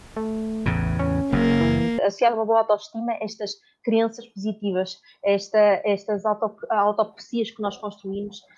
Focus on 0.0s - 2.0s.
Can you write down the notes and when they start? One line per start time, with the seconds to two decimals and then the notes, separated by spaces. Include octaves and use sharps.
0.17 A3
0.66 A1 E2 A2 C#3
0.99 C#4
1.32 F#1 F#2 A#3
1.61 E3